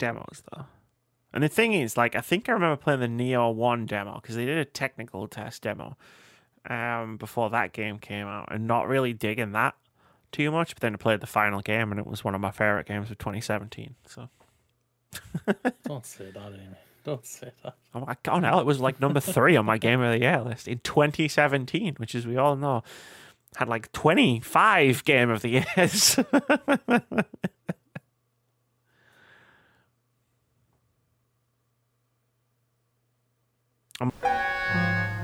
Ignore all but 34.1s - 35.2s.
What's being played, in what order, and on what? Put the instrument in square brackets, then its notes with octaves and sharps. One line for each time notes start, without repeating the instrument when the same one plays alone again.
[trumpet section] F#4 C#5 [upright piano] B4 G5
[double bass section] G#2 F3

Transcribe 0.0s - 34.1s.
demos though. And the thing is, like, I think I remember playing the Nioh One demo because they did a technical test demo um, before that game came out, and not really digging that too much. But then I played the final game, and it was one of my favorite games of 2017. So, Don't say that, Amy. Don't say that. oh my god, hell, it was like number three on my Game of the Year list in 2017, which, as we all know, had like 25 Game of the Years. I'm